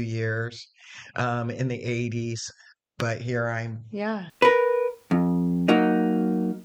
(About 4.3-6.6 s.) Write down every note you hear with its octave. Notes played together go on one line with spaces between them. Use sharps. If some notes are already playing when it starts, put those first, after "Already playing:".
A#4 B4
F2
F#3 A#3 D#4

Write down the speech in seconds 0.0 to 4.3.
years um, in the '80s, but here I'm Yeah.